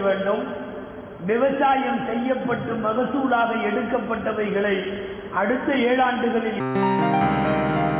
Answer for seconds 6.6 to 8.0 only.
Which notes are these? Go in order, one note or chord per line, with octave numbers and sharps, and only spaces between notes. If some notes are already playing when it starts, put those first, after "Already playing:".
Already playing: C3
G3
A#5
D#3 F5
G5
C#2
D#3 D#5
D#3
F5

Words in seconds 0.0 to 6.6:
வேண்டும்? விவசாயம் செய்யப்பட்டு மகசூலாக எடுக்கப்பட்டவைகளை அடுத்த ஏழாண்டுகளில்